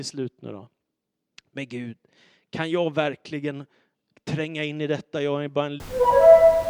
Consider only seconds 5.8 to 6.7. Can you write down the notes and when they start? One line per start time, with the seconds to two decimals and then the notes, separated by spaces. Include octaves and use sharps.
5.90 C5
5.97 B4
6.04 B5
6.12 C#5
6.19 E5